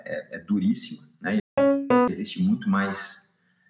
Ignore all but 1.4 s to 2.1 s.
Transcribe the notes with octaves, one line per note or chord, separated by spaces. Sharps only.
C#4
B3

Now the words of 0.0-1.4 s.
é, é duríssima, né?